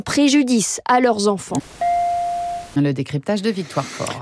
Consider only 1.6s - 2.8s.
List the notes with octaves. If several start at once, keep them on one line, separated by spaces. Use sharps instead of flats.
F5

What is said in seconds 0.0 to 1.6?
préjudice à leurs enfants.